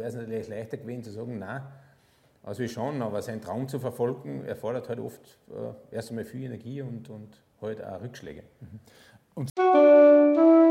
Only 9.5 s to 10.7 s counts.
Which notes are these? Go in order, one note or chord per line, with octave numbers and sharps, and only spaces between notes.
F#4
D4
E4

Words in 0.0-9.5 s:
wäre es natürlich leichter gewesen zu sagen, nein, also schon, aber seinen Traum zu verfolgen, erfordert halt oft äh, erst einmal viel Energie und, und halt auch Rückschläge. Und